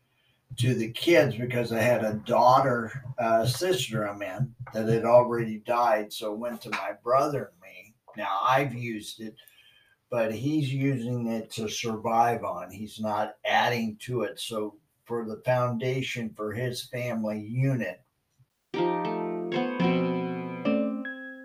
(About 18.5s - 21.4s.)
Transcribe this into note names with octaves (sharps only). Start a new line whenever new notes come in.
F3 D#4 G4
A3
B3 C5 C#5
B2 F3 B3 C4
A3 C4 C#4 D5
G#6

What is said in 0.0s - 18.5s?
to the kids because I had a daughter, uh, sister, I mean, that had already died. So it went to my brother and me. Now I've used it, but he's using it to survive on. He's not adding to it. So for the foundation for his family unit,